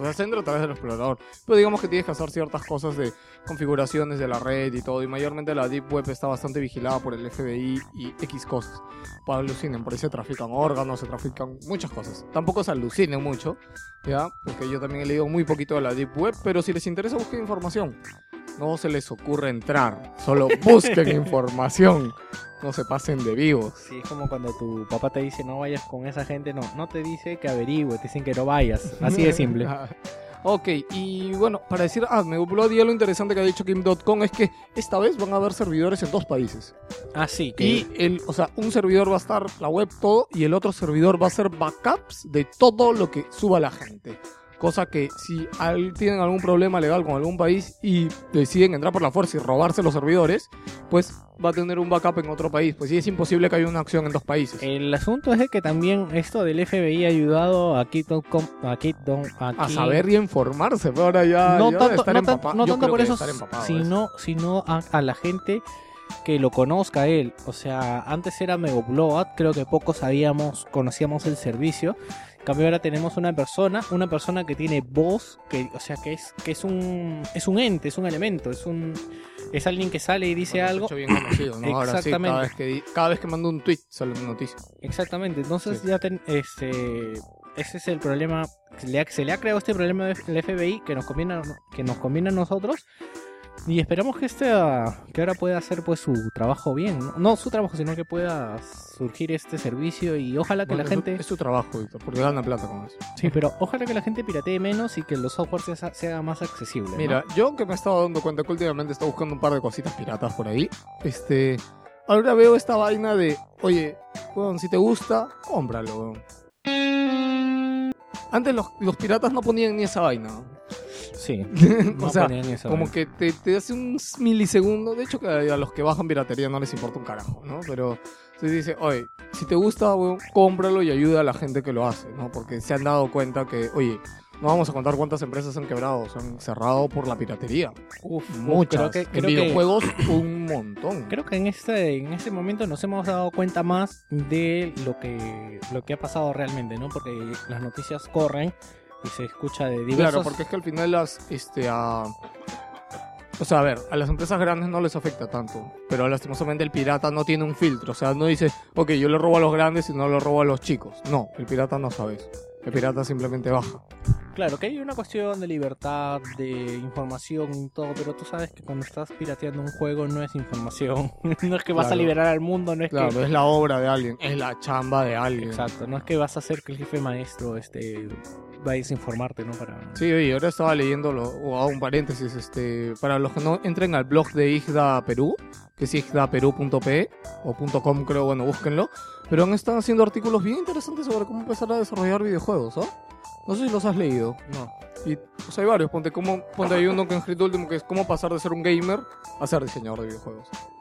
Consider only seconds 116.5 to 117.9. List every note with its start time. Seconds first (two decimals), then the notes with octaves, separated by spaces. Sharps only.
116.67 C#4
117.07 C4